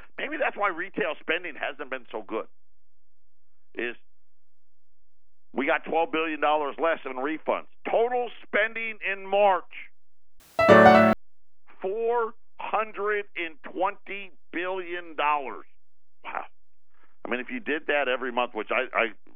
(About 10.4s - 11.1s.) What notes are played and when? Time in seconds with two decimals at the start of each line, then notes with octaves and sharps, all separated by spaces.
10.59 E5
10.68 A2 F#3 A3 D5
10.86 F#5
10.95 E5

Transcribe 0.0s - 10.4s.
Maybe that's why retail spending hasn't been so good. Is we got $12 billion less in refunds. Total spending in March,